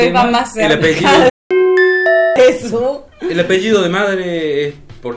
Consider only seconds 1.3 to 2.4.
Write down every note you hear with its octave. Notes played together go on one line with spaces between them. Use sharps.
F#4
A6
E5